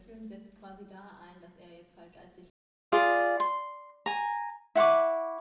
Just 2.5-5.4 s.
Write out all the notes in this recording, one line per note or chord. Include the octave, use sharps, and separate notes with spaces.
F4 G#4 D5
C6
G#5 A#5
E4 F#5 C#6 D6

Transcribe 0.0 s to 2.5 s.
Film setzt quasi da ein, dass er jetzt halt geistig